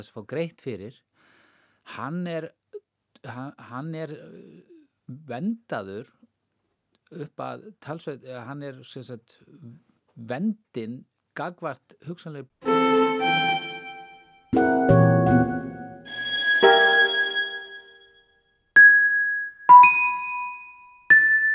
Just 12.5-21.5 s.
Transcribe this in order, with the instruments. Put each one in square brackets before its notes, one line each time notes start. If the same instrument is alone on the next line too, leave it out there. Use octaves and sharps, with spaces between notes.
[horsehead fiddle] C4 A4
G5
[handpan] C4 E4 G#4 A#4 F#5
A#2 E3 G4 C#5
B3 C4 F4 F#5
[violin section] G#6
[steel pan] G4 A#4 E5
[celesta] G#6
B5
D#7
A6